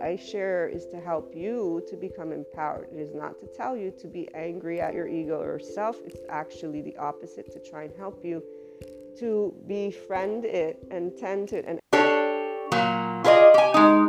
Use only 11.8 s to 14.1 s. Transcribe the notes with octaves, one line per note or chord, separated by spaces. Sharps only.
D4 G4 A4 C#5
A#2 F#3 A#3
F4 G#4 B4 D5 D#5
G4 G#5
G#3 D#4